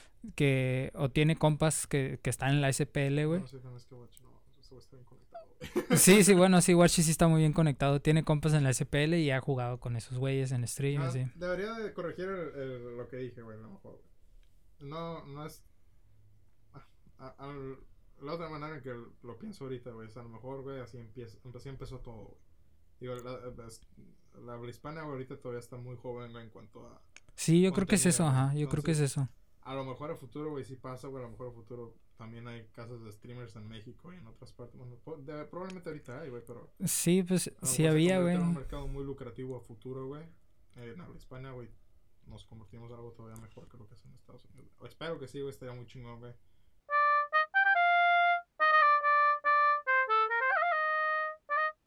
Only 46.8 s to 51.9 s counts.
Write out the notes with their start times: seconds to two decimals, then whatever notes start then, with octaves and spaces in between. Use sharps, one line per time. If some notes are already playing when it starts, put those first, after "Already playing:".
46.91 D5
47.33 D#5
47.55 G5
47.65 G5
47.75 F5
48.60 D#5
48.72 D#5
48.81 D5
49.03 D5
49.45 D5
49.87 C5
50.09 A4
50.30 A#4
50.41 C5
50.51 G5
50.56 D#5
50.62 F5
50.72 D#5
51.50 D5
51.57 D#5